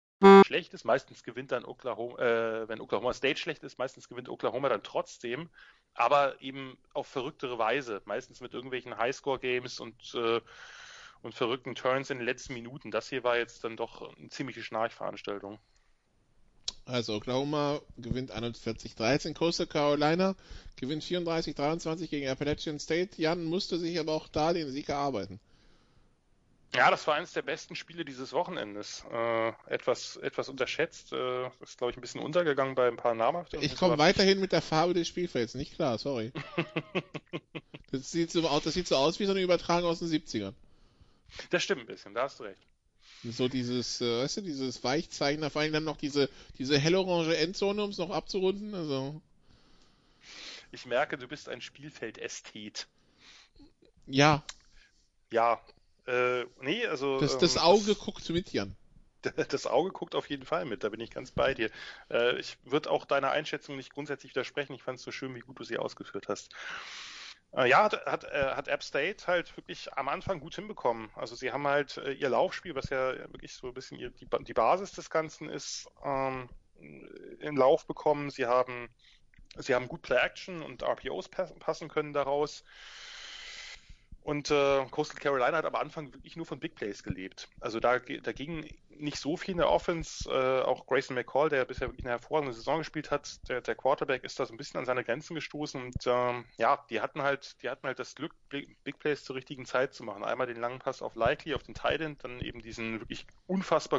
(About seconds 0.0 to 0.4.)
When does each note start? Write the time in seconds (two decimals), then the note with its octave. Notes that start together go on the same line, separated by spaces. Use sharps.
0.24 G3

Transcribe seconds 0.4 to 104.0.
schlecht ist. Meistens gewinnt dann Oklahoma, äh, wenn Oklahoma State schlecht ist, meistens gewinnt Oklahoma dann trotzdem, aber eben auf verrücktere Weise, meistens mit irgendwelchen Highscore-Games und äh, und verrückten Turns in den letzten Minuten. Das hier war jetzt dann doch eine ziemliche Schnarchveranstaltung. Also Oklahoma gewinnt 41-13, Coastal Carolina gewinnt 34-23 gegen Appalachian State. Jan musste sich aber auch da den Sieg erarbeiten. Ja, das war eines der besten Spiele dieses Wochenendes. Äh, etwas, etwas unterschätzt. Äh, ist, glaube ich, ein bisschen untergegangen bei ein paar namhaften. Ich komme weiterhin mit der Farbe des Spielfelds, nicht klar, sorry. das, sieht so, das sieht so aus wie so eine Übertragung aus den 70ern. Das stimmt ein bisschen, da hast du recht. So dieses, äh, weißt du, dieses Weichzeichner, vor allem dann noch diese, diese hellorange Endzone, um es noch abzurunden. Also. Ich merke, du bist ein Spielfeld-Ästhet. Ja. Ja. Äh, nee, also. Das, das ähm, Auge das, guckt mit, Jan. Das Auge guckt auf jeden Fall mit, da bin ich ganz bei dir. Äh, ich würde auch deiner Einschätzung nicht grundsätzlich widersprechen. Ich fand es so schön, wie gut du sie ausgeführt hast. Äh, ja, hat, hat, äh, hat App State halt wirklich am Anfang gut hinbekommen. Also sie haben halt äh, ihr Laufspiel, was ja wirklich so ein bisschen ihr, die, die Basis des Ganzen ist, ähm, in Lauf bekommen. Sie haben, sie haben gut Play-Action und RPOs passen können daraus. Und äh, Coastal Carolina hat am Anfang wirklich nur von Big Plays gelebt. Also da, da ging nicht so viel in der Offense. Äh, auch Grayson McCall, der bisher wirklich eine hervorragende Saison gespielt hat, der, der Quarterback ist da so ein bisschen an seine Grenzen gestoßen. Und ähm, ja, die hatten halt, die hatten halt das Glück, Big Plays zur richtigen Zeit zu machen. Einmal den langen Pass auf Likely, auf den Tight End, dann eben diesen wirklich unfassbar